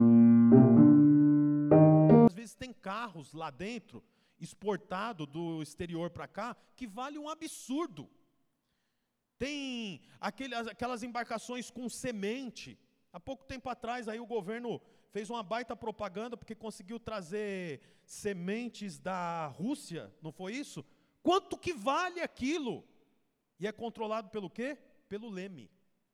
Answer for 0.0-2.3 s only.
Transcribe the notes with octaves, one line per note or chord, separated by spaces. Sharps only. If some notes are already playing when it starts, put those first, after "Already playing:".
Already playing: A#2
C3
A#2
D3
D#3
A#3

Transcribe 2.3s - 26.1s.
Às vezes tem carros lá dentro, exportado do exterior para cá, que vale um absurdo. Tem aquelas, aquelas embarcações com semente. Há pouco tempo atrás aí o governo fez uma baita propaganda porque conseguiu trazer sementes da Rússia, não foi isso? Quanto que vale aquilo? E é controlado pelo quê? Pelo leme.